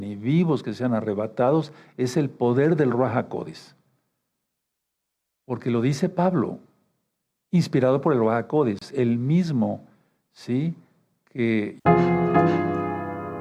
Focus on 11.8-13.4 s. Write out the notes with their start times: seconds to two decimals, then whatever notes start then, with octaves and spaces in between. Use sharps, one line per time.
11.85 E2 C3 F3 F4 G#4
12.34 G2 E3 F4 G#4